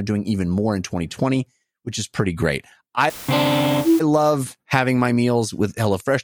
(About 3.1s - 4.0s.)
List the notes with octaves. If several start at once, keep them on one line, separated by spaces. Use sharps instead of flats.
C#3 C4 D4
E4